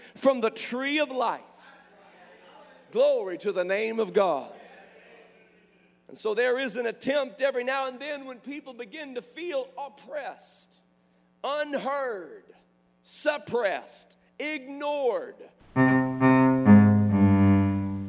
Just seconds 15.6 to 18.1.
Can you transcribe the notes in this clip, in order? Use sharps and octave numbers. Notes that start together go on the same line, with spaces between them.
C3
C3
G#2
G2